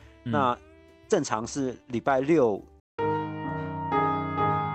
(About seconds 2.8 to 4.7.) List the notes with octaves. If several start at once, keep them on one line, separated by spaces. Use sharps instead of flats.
G#2 D#3 A#4
F#2 D#3
F#2 D#3 G#4
G#2 D#3 G#4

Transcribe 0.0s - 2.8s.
那正常是礼拜六。